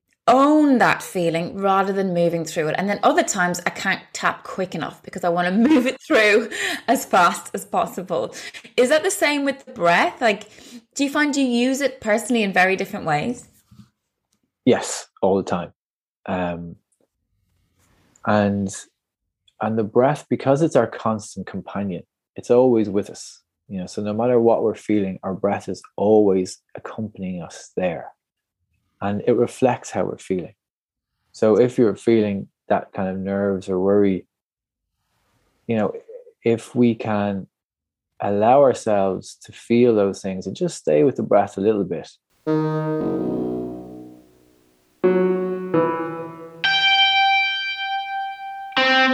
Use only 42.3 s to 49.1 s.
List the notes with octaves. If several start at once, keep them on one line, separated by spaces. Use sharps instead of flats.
D#3
F#1
B1
F#3
E3
G5
C4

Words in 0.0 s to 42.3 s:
own that feeling rather than moving through it. And then other times I can't tap quick enough because I want to move it through as fast as possible. Is that the same with the breath? Like, do you find you use it personally in very different ways? Yes, all the time. Um, and and the breath, because it's our constant companion, it's always with us you know so no matter what we're feeling our breath is always accompanying us there. And it reflects how we're feeling. So if you're feeling that kind of nerves or worry you know if we can allow ourselves to feel those things and just stay with the breath a little bit